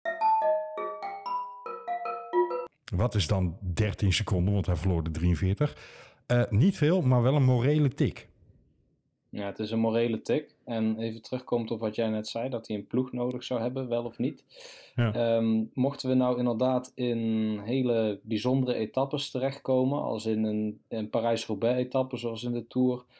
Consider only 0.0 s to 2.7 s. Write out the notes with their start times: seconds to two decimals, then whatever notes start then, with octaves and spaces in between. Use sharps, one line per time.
0.05 E5
0.21 A5
0.42 D#5
0.77 G#4
1.03 G5
1.26 B5
1.66 A#4
1.88 F5
2.05 A#4
2.33 F4
2.50 B4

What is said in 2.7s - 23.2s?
Wat is dan 13 seconden, want hij verloor de 43. Uh, niet veel, maar wel een morele tik. Ja, het is een morele tik. En even terugkomt op wat jij net zei, dat hij een ploeg nodig zou hebben, wel of niet. Ja. Um, mochten we nou inderdaad in hele bijzondere etappes terechtkomen, als in een, een Parijs-Roubaix-etappe zoals in de Tour,